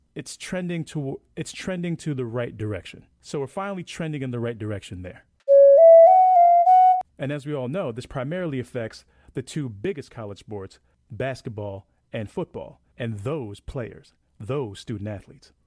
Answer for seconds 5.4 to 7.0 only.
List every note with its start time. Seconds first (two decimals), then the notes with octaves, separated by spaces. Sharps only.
5.49 C#5
5.78 E5
6.07 F#5
6.36 F5
6.66 F#5